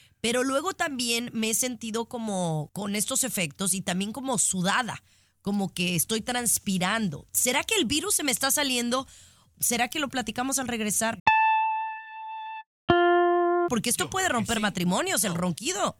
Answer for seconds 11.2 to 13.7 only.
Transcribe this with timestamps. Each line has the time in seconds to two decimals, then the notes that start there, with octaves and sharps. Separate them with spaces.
11.27 A5
12.90 F4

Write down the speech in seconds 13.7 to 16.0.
Porque esto puede romper matrimonios, el ronquido.